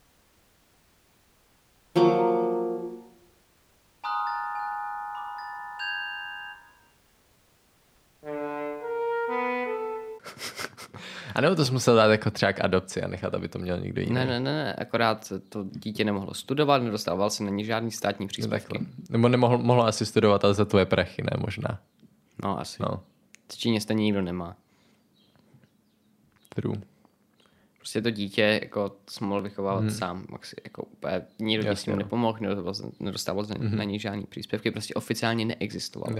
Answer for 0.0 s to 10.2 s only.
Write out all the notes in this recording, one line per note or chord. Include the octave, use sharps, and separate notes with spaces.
F3 F#3 A#3 D6
G#5 A#5 C6 D#6 F6 F#6
A6
G#5 F#6
B5 D6
A6
G6 G#6 F7
D3
A#4
B3
A4